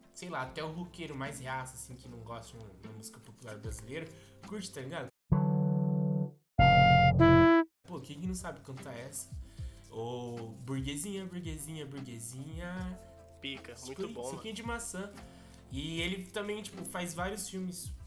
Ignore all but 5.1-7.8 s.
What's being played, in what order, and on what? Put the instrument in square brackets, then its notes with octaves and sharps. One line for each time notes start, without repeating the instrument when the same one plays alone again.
[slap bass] D3 E3 F#3
[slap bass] F1 A2 C#3 [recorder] F5
[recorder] E4